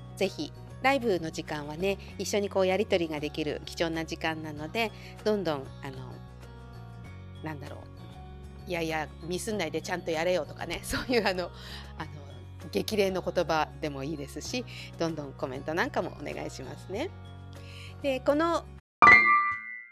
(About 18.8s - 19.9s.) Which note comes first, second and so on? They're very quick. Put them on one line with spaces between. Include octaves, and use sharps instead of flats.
D6 B6 C7